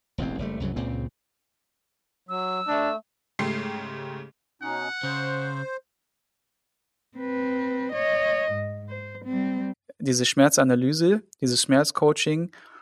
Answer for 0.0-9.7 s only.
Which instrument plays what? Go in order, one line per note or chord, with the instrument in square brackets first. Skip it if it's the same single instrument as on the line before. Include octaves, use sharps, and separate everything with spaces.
[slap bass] E1 A1 E2 C4
F#1 G3 A3
C2 F#2 C#3 F#3
C#2 A#2 C#3 C4
[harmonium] F#3 [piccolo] E6
[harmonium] A3 [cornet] D4
[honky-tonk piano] G#2 C#3 A3 G4 C6 C7
[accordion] B2 C#4 D#4 [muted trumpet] F#5
[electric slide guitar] C#3 [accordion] C5
[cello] C4 B4
C#5 D#5
G#2
C5
G3 C4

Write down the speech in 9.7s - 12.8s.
diese Schmerzanalyse, dieses Schmerzcoaching,